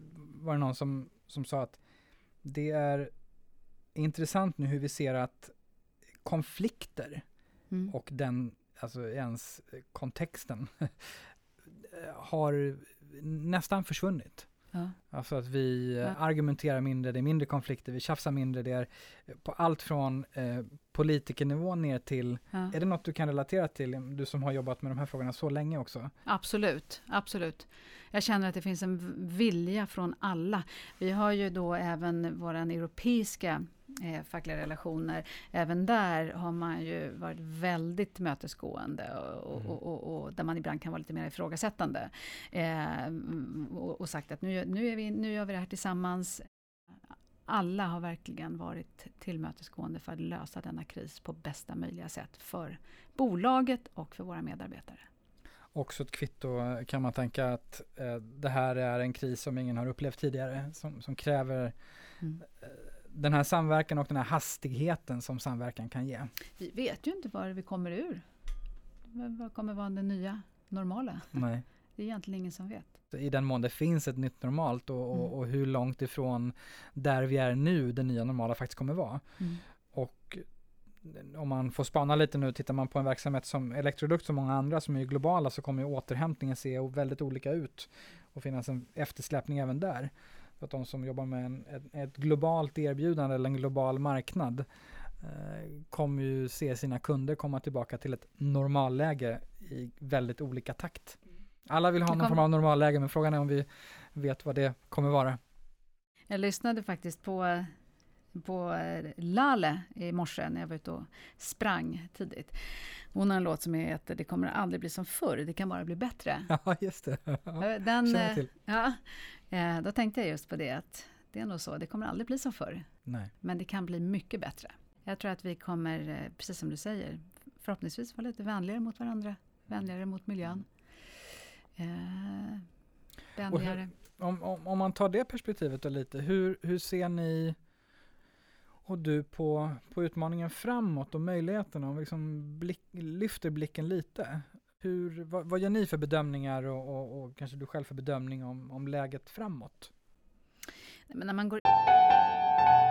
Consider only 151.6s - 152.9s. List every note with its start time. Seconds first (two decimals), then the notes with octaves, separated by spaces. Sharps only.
151.65 G5 A5
151.87 F#5 G#5
152.10 G5 A5
152.58 A5
152.66 F#5 G#5